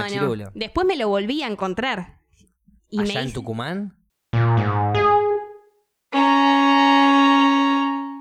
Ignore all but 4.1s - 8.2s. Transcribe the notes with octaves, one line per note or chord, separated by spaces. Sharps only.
A#2
G#2
G#4
C#4 A#5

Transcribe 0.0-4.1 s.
machirulo. Después me lo volví a encontrar. Y ¿Allá me en hice- Tucumán?